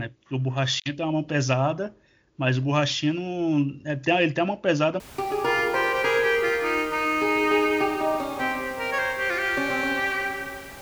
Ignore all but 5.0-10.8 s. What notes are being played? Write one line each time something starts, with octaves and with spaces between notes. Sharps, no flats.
G4
G#4
F4 A#4
G4 C5
G4
G#4 A#4
G4
F4
D#4
D#4
G#4
G#4
G4
D#4
C#4
C4 G4
A#4
C#5
C5
G4
F4
G4
C#4
C4
C#4